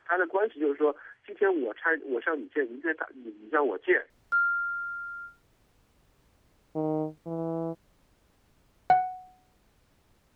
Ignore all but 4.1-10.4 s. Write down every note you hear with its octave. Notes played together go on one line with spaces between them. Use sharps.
F6
D#3
E3
F#5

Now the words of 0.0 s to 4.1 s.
它的关系就是说，今天我拆我向你借，明天他你你向我借，